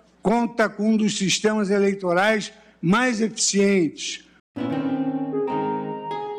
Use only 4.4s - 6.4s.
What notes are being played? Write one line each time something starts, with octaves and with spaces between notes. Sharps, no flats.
A#2 B3 C#4 E4
D#3 C4
G#4
D#3 G#3 C4 A#5
G#4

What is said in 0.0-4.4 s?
conta com um dos sistemas eleitorais mais eficientes,